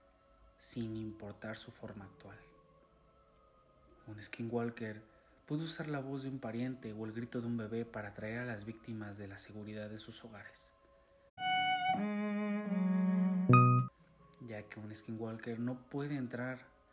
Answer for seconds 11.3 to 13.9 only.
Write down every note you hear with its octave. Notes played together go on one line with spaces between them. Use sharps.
F#5
G#3
F#3 G#3
B2 D#6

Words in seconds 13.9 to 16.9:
ya que un skinwalker no puede entrar